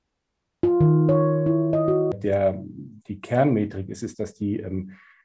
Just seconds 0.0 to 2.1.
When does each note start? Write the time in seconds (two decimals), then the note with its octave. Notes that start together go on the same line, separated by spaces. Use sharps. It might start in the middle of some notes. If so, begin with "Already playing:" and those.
0.63 F4
0.80 D#3
1.09 C#5
1.46 E4
1.73 D#5
1.88 F#4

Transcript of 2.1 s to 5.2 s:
der, die Kernmetrik ist, ist, dass die, ähm,